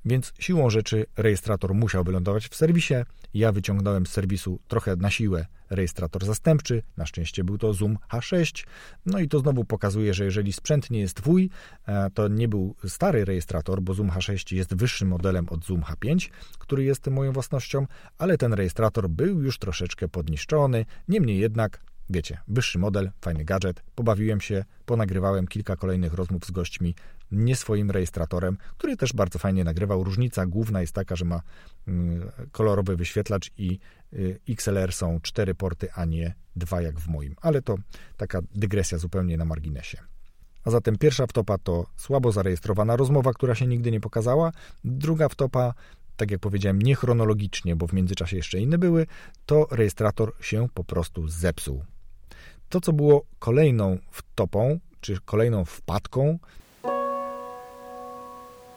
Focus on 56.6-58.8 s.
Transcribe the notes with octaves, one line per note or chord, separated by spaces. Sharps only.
B3 C#5